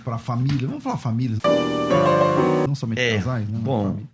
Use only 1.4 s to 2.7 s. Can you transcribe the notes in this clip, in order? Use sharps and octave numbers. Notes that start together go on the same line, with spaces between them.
E2 B2 G3 A#3 D4 D5
G2 D3 F3 C#5
C5
C5
D#3 F#3 B3 D4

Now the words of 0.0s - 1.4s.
para família? Vamos falar famílias,